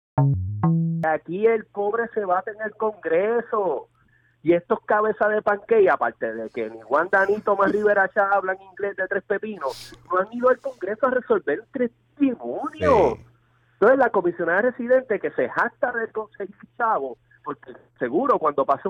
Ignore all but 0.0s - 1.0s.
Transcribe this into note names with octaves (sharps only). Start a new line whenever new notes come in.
C#3
F#2
G#2
E3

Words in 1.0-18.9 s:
aquí el pobre se bate en el Congreso. Y estos cabezas de panque, aparte de que ni Juan Danito más Rivera Chá hablan inglés de tres pepinos, no han ido al Congreso a resolver tres demonios. Entonces la comisionada residente que se jacta de conseguir chavo, porque seguro cuando pasa